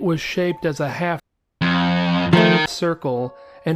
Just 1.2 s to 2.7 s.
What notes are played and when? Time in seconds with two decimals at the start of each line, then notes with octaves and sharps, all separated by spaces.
1.61 F2
2.33 D#3 F3 A3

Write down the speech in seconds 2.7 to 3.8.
circle and